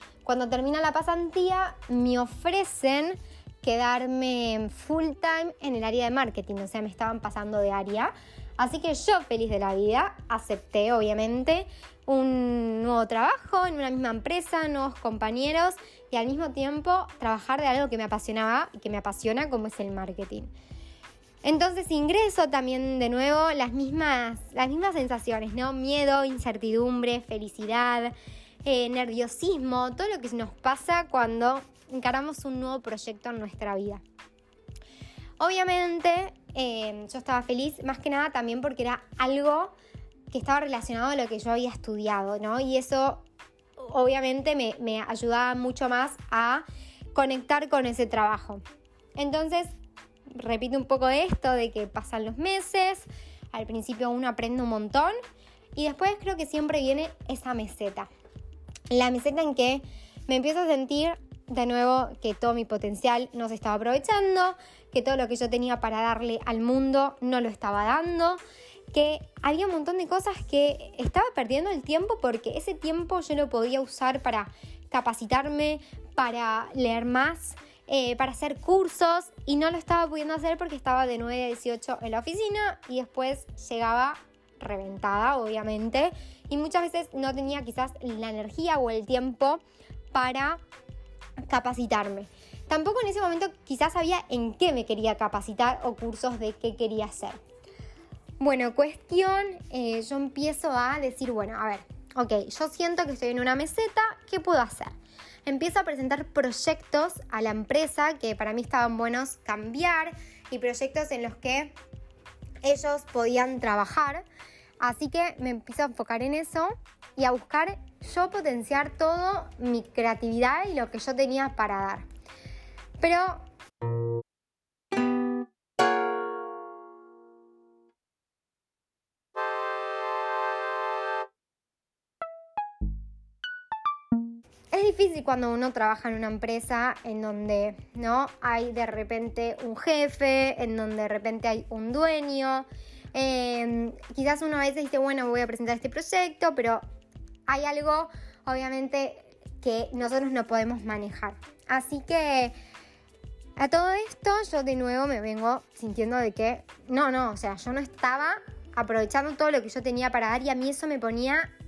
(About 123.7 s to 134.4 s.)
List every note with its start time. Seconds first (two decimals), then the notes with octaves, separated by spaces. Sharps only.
123.81 A#2
124.92 B3 G4
125.79 A#3 F4 G#4 A#4 C#5 F#5
129.36 G4 A4 C5 D#5 A5 C6
132.22 E5
132.57 G#5
132.81 G#1
133.44 F#6
133.72 A5
133.85 D6
134.12 A#3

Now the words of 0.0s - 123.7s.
Cuando termina la pasantía, me ofrecen quedarme full time en el área de marketing, o sea, me estaban pasando de área. Así que yo, feliz de la vida, acepté, obviamente, un nuevo trabajo en una misma empresa, nuevos compañeros y al mismo tiempo trabajar de algo que me apasionaba y que me apasiona, como es el marketing. Entonces ingreso también de nuevo las mismas, las mismas sensaciones, ¿no? Miedo, incertidumbre, felicidad, eh, nerviosismo, todo lo que nos pasa cuando encaramos un nuevo proyecto en nuestra vida. Obviamente eh, yo estaba feliz más que nada también porque era algo que estaba relacionado a lo que yo había estudiado, ¿no? Y eso obviamente me, ayudaba mucho más a conectar con ese trabajo. Entonces, repito un poco esto de que pasan los meses, al principio uno aprende un montón y después creo que siempre viene esa meseta la meseta en que me empiezo a sentir de nuevo que todo mi potencial no se estaba aprovechando, que todo lo que yo tenía para darle al mundo no lo estaba dando, que había un montón de cosas que estaba perdiendo el tiempo porque ese tiempo yo lo podía usar para capacitarme, para leer más, eh, para hacer cursos y no lo estaba pudiendo hacer porque estaba de 9 a 18 en la oficina y después llegaba reventada, obviamente, y muchas veces no tenía quizás la energía o el tiempo para capacitarme. Tampoco en ese momento quizás sabía en qué me quería capacitar o cursos de qué quería hacer. Bueno, cuestión, eh, yo empiezo a decir, bueno, a ver, ok, yo siento que estoy en una meseta, ¿qué puedo hacer? Empiezo a presentar proyectos a la empresa que para mí estaban buenos cambiar y proyectos en los que ellos podían trabajar. Así que me empiezo a enfocar en eso y a buscar yo potenciar todo mi creatividad y lo que yo tenía para dar. Pero